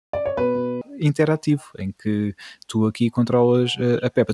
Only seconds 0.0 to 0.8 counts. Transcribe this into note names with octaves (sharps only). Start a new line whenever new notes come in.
D5
C#5
B2 B4
B2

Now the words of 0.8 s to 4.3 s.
interativo, em que tu aqui controlas eh, a Peppa.